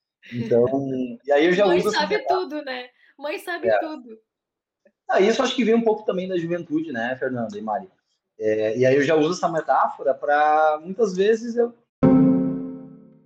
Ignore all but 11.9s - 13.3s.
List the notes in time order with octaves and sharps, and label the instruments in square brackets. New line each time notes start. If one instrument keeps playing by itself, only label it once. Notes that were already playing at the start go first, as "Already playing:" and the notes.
[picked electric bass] D#3 F#3 A3 C4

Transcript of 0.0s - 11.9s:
Então, e aí eu já mãe uso... Mãe sabe tudo, né? Mãe sabe é. tudo. Ah, isso acho que vem um pouco também da juventude, né, Fernanda e Mari? É, e aí eu já uso essa metáfora para, muitas vezes, eu